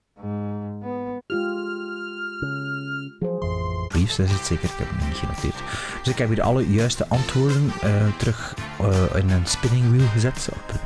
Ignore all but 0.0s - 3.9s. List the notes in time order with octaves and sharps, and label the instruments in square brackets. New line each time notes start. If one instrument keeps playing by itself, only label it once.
[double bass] G#2
B3
[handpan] G#3 F4 G4 [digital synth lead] F6
[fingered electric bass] C#3
[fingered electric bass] F3 F#3 [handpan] G#4 C5
[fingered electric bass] A1 F2 E3 [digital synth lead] C6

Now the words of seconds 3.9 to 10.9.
Reeves, dat is het zeker. Ik heb het niet genoteerd. Dus ik heb hier alle juiste antwoorden terug in een spinning wheel gezet op